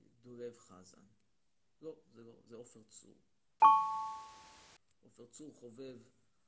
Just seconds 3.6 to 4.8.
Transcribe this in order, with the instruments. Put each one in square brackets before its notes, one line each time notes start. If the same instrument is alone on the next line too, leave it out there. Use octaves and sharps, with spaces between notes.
[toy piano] A5 C#6